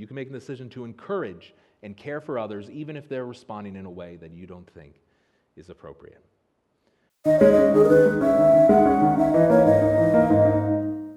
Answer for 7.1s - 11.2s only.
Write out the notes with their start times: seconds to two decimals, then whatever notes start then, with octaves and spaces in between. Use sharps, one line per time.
7.25 D#3 D#5
7.39 G#3 C#5
7.53 D#5
7.58 C#4
7.74 D#3 G#4
7.85 A#4
7.89 D#3 B4
8.05 G#3
8.21 C#4 E5
8.38 D#3
8.53 D#3
8.69 G#3 F#5
8.86 C#4
9.01 D#3
9.17 D#4 E5
9.33 E3 D#5
9.50 A#3 C#5
9.65 G#2 D#5
9.82 D#4
9.98 E3
10.14 A#3
10.30 G#2
10.45 D#4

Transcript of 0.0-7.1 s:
You can make the decision to encourage and care for others, even if they're responding in a way that you don't think is appropriate.